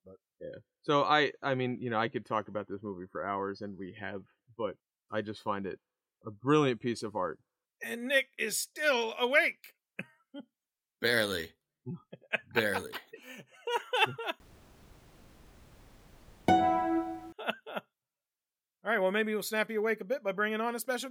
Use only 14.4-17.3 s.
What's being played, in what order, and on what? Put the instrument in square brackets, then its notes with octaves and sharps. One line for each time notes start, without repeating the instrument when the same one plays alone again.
[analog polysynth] E4 [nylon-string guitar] F#5